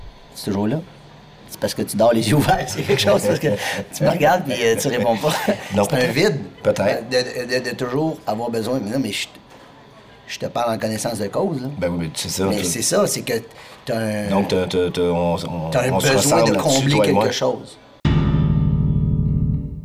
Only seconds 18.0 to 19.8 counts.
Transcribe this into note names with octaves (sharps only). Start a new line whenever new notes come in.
D#1 G#1 C#2